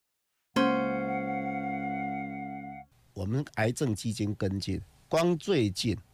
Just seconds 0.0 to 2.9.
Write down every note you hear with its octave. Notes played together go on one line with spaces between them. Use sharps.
C#2 A#3 C#4 C5 F5 F#5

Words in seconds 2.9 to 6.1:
我们癌症基金跟进。光最近